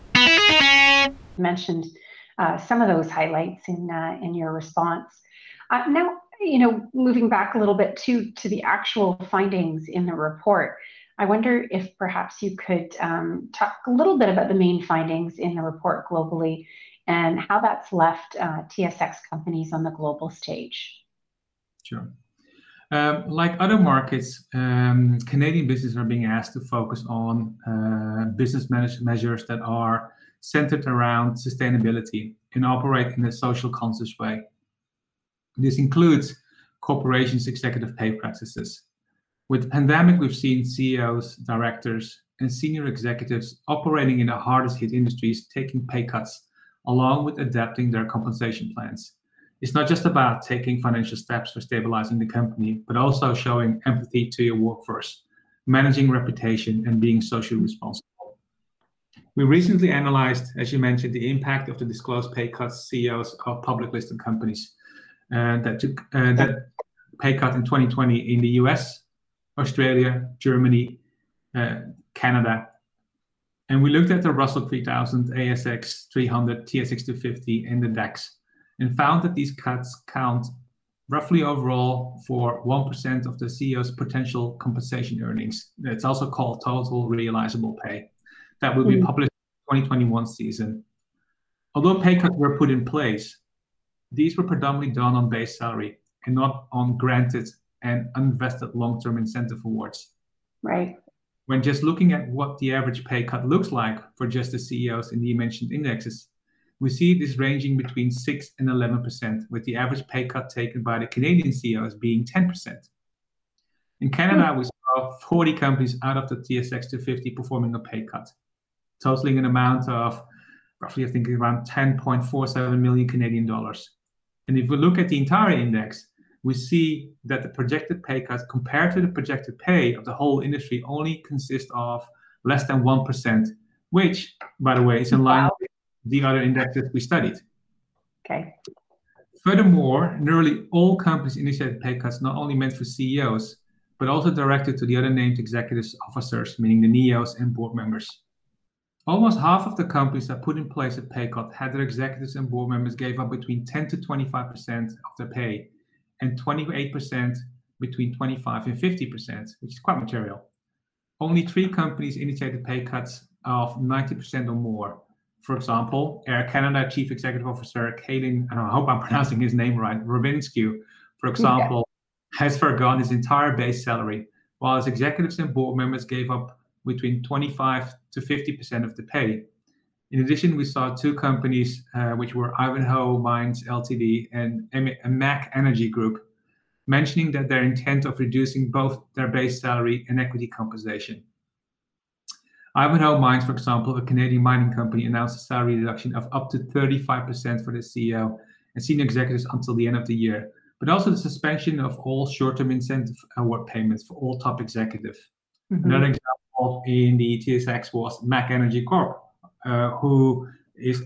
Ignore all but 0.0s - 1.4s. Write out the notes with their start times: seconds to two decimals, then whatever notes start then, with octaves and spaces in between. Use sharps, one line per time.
0.15 B3
0.27 E4
0.38 G#4
0.50 D#4
0.61 C#4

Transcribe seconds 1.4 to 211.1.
mentioned uh, some of those highlights in uh, in your response. Uh, now, you know, moving back a little bit to to the actual findings in the report. I wonder if perhaps you could um, talk a little bit about the main findings in the report globally and how that's left uh, TSX companies on the global stage. Sure. Um, like other markets, um, Canadian businesses are being asked to focus on uh, business measures that are centered around sustainability and operate in a social conscious way. This includes corporations' executive pay practices. With the pandemic, we've seen CEOs, directors, and senior executives operating in the hardest hit industries taking pay cuts, along with adapting their compensation plans. It's not just about taking financial steps for stabilizing the company, but also showing empathy to your workforce, managing reputation, and being socially responsible. We recently analyzed, as you mentioned, the impact of the disclosed pay cuts CEOs of public listed companies that took uh, that pay cut in 2020 in the US, Australia, Germany, uh, Canada. And we looked at the Russell 3000, ASX 300, TSX 250, and the DAX and found that these cuts count roughly overall for 1% of the CEO's potential compensation earnings. It's also called total realizable pay. That will be mm. published in 2021 season. Although pay cuts were put in place, these were predominantly done on base salary and not on granted and unvested long-term incentive awards. Right. When just looking at what the average pay cut looks like for just the CEOs in the mentioned indexes, we see this ranging between 6 and 11%, with the average pay cut taken by the Canadian CEOs being 10%. In Canada, hmm. we saw 40 companies out of the TSX 250 performing a pay cut, totaling an amount of roughly, I think, around 10.47 million Canadian dollars. And if we look at the entire index, we see that the projected pay cuts compared to the projected pay of the whole industry only consist of less than 1%, which, by the way, is in line wow. with the other indexes we studied. Okay. Furthermore, nearly all companies initiated pay cuts not only meant for CEOs, but also directed to the other named executives officers, meaning the NEOs and board members. Almost half of the companies that put in place a pay cut had their executives and board members gave up between 10 to 25% of their pay, and 28% between 25 and 50%, which is quite material. Only three companies initiated pay cuts of 90% or more, for example, Air Canada Chief Executive Officer Calin, I hope I'm pronouncing his name right, Rovinsky, for example, yeah. has forgone his entire base salary, while his executives and board members gave up between 25 to 50% of the pay. In addition, we saw two companies, uh, which were Ivanhoe Mines Ltd. and MEG Energy Group, mentioning that their intent of reducing both their base salary and equity compensation. Ivanhoe Mines, for example, a Canadian mining company, announced a salary reduction of up to 35% for the CEO and senior executives until the end of the year, but also the suspension of all short-term incentive award payments for all top executives. Mm-hmm. Another example in the TSX was MEG Energy Corp, uh, who is